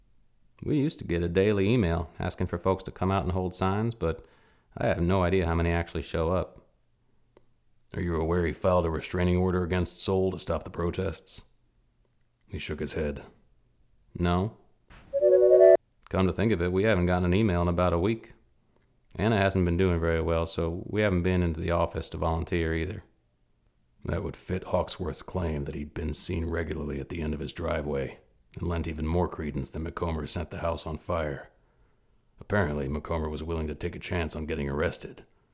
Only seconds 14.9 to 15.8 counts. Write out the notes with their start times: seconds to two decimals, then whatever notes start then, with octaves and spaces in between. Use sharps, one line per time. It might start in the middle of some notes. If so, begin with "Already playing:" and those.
15.12 C#5
15.21 F#4 B4 D5
15.30 C#5
15.40 D5
15.49 C#5 D#5
15.58 D5 E5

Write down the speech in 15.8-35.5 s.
Come to think of it, we haven't gotten an email in about a week. Anna hasn't been doing very well, so we haven't been into the office to volunteer either. That would fit Hawksworth's claim that he'd been seen regularly at the end of his driveway, and lent even more credence than Macomber set the house on fire. Apparently, Macomber was willing to take a chance on getting arrested,